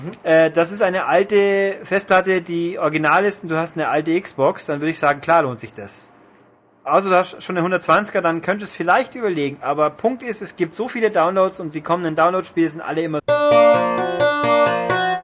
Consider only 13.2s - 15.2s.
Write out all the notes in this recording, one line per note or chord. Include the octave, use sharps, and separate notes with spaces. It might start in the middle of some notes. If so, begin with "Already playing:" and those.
D4
A#3
F3
F#4
D4
A#3
F3
F#4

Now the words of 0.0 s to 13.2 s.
Äh, das ist eine alte Festplatte, die original ist und du hast eine alte Xbox, dann würde ich sagen, klar lohnt sich das. Also du hast schon eine 120er, dann könntest du es vielleicht überlegen. Aber Punkt ist, es gibt so viele Downloads und die kommenden Download-Spiele sind alle immer